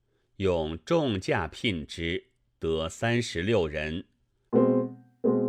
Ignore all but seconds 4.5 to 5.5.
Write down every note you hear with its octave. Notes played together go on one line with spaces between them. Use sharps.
B2 G#3 C4
B2 G#3 C4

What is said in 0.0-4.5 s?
用重价聘之，得三十六人。